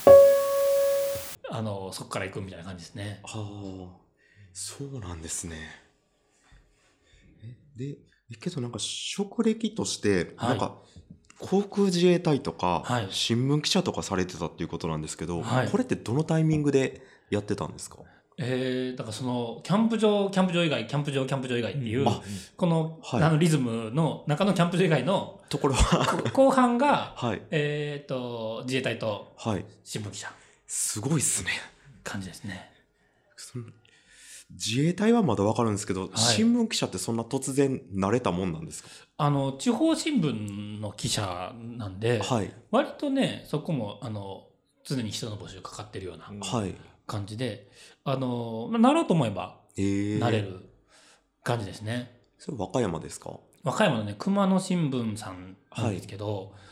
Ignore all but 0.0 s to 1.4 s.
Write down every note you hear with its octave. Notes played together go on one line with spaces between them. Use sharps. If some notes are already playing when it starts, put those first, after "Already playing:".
C#5